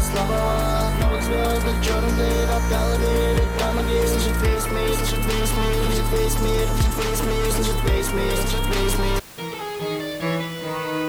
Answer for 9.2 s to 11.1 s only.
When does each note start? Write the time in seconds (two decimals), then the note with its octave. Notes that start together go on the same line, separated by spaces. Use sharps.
9.40 E3 A#4
9.54 A4
9.60 G#4
9.80 D#3 G#4
10.01 D5
10.20 E3 C#5
10.40 B4
10.61 D#3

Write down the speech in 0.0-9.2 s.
слабого От новых звезд до черных дыр, от головы или там, где слышит весь мир Слышит весь мир, слышит весь мир, слышит весь мир Слышит весь мир, слышит весь мир,